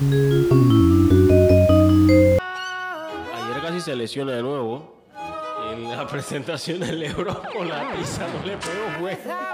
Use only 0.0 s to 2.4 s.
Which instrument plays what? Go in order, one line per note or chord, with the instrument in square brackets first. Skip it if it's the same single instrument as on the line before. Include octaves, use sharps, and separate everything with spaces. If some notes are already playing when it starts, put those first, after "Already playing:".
Already playing: [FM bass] C#3
[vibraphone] G#4
F4
[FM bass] C3 [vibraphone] C#4
[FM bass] B2
[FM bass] A2 [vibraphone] E4
[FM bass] F2
[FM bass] F#2 [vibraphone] D4
[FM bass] F#2 [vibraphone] F#4
[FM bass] F#2 [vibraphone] D#5
[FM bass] F#2 [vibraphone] D#5
[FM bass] F#2 [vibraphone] D#4
[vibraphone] D#4
C5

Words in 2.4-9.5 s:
Ayer casi se lesiona de nuevo. En la presentación del Lebron con la pizza no le pegó, güey.